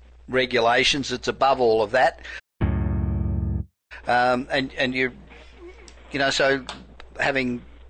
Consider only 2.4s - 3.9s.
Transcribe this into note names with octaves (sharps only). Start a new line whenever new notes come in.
C#2 F#2 A2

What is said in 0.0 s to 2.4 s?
regulations, it's above all of that,